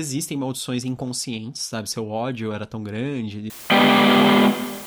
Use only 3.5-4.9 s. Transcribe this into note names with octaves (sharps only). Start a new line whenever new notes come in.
G#3 B3 G4 D5 G5